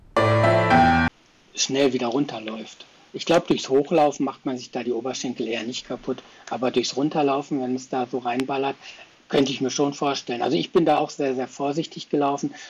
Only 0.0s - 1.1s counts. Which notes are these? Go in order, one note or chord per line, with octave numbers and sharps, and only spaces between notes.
A2 D5
F3 E5
E2 G5